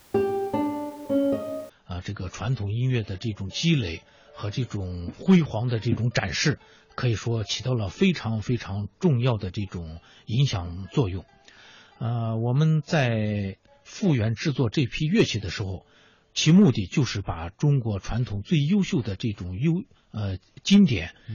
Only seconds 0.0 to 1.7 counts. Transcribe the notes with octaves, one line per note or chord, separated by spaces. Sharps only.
G4
D4
C#4
D#5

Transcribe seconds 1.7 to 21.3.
呃这个传统音乐的这种积累和这种辉煌的这种展示，可以说起到了非常非常重要的这种影响作用。呃，我们在复原制作这批乐器的时候。其目的就是把中国传统最优秀的这种优呃经典，